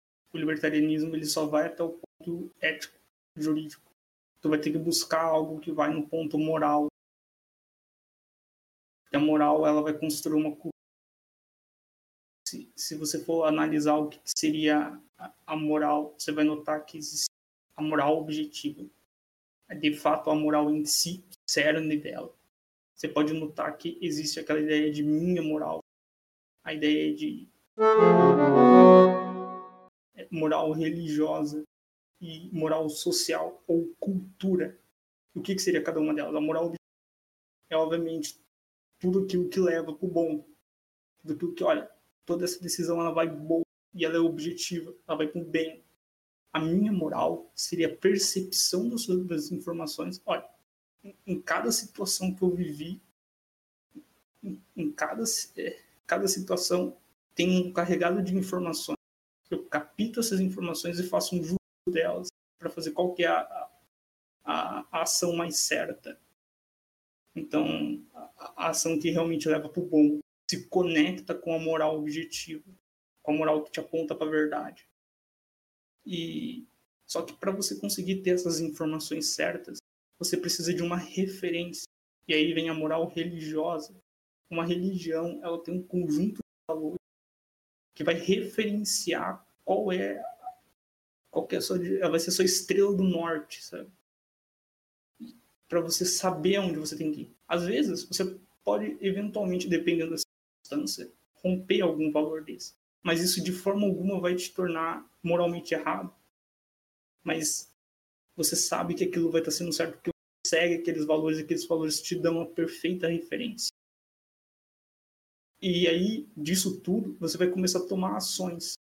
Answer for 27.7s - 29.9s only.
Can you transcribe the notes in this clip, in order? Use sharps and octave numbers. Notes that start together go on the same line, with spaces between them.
A3 A4
F3 G#4
C#3 F#4
C#3 D4
B3 F#4
F#3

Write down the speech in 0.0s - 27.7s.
O libertarianismo ele só vai até o ponto ético, jurídico. Tu vai ter que buscar algo que vai no ponto moral, a moral ela vai construir uma se, se você for analisar o que seria a, moral, você vai notar que existe a moral objetiva. De fato, a moral em si, cerne dela. Você pode notar que existe aquela ideia de minha moral, a ideia de